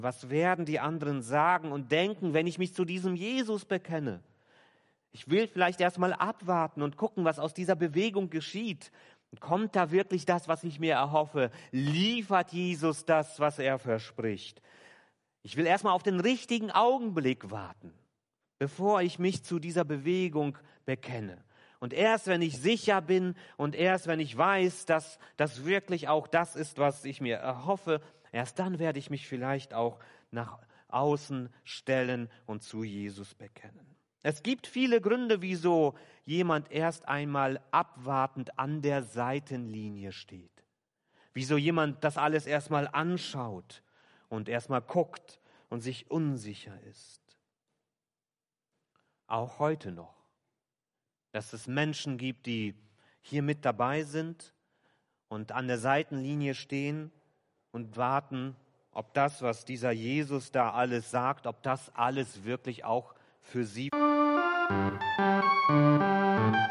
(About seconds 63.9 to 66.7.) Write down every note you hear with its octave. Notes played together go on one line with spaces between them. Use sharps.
D4
F4
G2
A5
G3
C#6
D3
G3
A2
G5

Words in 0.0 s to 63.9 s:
Was werden die anderen sagen und denken, wenn ich mich zu diesem Jesus bekenne? Ich will vielleicht erstmal abwarten und gucken, was aus dieser Bewegung geschieht. Kommt da wirklich das, was ich mir erhoffe? Liefert Jesus das, was er verspricht? Ich will erstmal auf den richtigen Augenblick warten, bevor ich mich zu dieser Bewegung bekenne. Und erst wenn ich sicher bin und erst wenn ich weiß, dass das wirklich auch das ist, was ich mir erhoffe, erst dann werde ich mich vielleicht auch nach außen stellen und zu Jesus bekennen. Es gibt viele Gründe, wieso jemand erst einmal abwartend an der Seitenlinie steht. Wieso jemand das alles erstmal anschaut und erstmal guckt und sich unsicher ist. Auch heute noch. Dass es Menschen gibt, die hier mit dabei sind und an der Seitenlinie stehen und warten, ob das, was dieser Jesus da alles sagt, ob das alles wirklich auch für sie